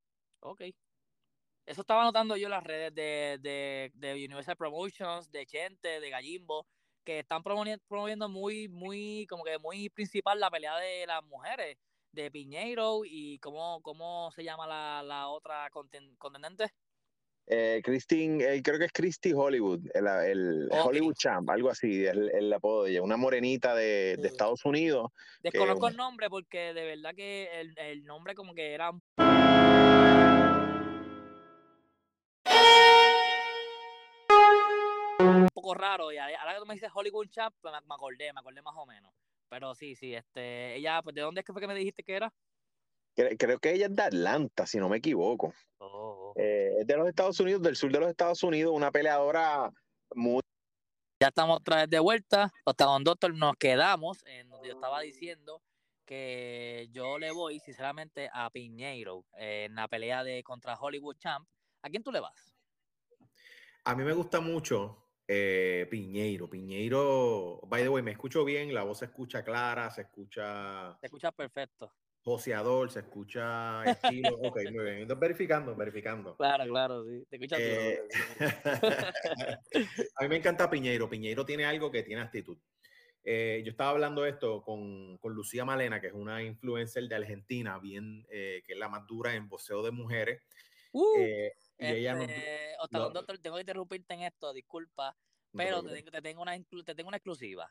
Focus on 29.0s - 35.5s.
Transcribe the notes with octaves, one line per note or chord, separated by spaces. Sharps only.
F2 G#2 C#3 E4
A#4 F#5
G#4
F#3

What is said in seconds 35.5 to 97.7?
poco raro y ahora que tú me dices Hollywood Champ, pues me, me, acordé, me acordé más o menos. Pero sí, sí, este, ella, pues ¿de dónde es que fue que me dijiste que era? Creo que ella es de Atlanta, si no me equivoco. Oh. Eh, es de los Estados Unidos, del sur de los Estados Unidos, una peleadora muy ya estamos otra vez de vuelta. Octagon Doctor nos quedamos en donde yo estaba diciendo que yo le voy, sinceramente, a Piñeiro en la pelea de contra Hollywood Champ. ¿A quién tú le vas? A mí me gusta mucho eh, Piñeiro. Piñeiro, by the way, me escucho bien, la voz se escucha clara, se escucha. Se escucha perfecto joseador, se escucha estilo. ok, muy bien. Entonces, verificando, verificando. Claro, claro, sí. Te escuchas eh, A mí me encanta Piñeiro. Piñeiro tiene algo que tiene actitud. Eh, yo estaba hablando esto con, con, Lucía Malena, que es una influencer de Argentina, bien, eh, que es la más dura en boxeo de mujeres. Uh, y este, ella nos, Octavio, doctor, tengo que interrumpirte en esto, disculpa, pero no te, te, tengo una, te tengo una exclusiva.